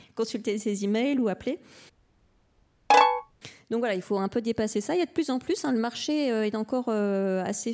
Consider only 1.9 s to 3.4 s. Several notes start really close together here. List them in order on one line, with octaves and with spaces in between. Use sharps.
G#5 B4 A5 C#6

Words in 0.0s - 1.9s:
consulter ses emails ou appeler.